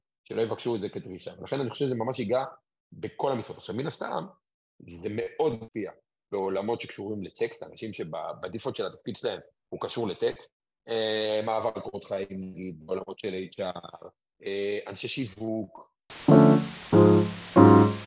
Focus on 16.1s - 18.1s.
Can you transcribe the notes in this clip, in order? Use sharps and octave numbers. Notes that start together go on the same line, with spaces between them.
D3 F3 A3 C#4
G#2 F3 G#3
G#2 F#3 C#4 F4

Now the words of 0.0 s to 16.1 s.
שלא יבקשו את זה כדרישה. ולכן אני חושב שזה ממש ייגע בכל המשרות. עכשיו, מן הסתם, זה מאוד מופיע בעולמות שקשורים לטקסט, אנשים שבדיפולט של התפקיד שלהם הוא קשור לטקסט, אה, מעבר קורות חיים, נגיד, בעולמות של HR, אה, אנשי שיווק,